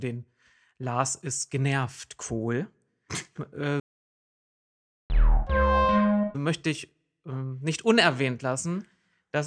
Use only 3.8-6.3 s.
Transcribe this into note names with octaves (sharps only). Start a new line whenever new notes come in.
D#1
C#2 C5
G#3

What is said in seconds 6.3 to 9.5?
möchte ich äh, nicht unerwähnt lassen, dass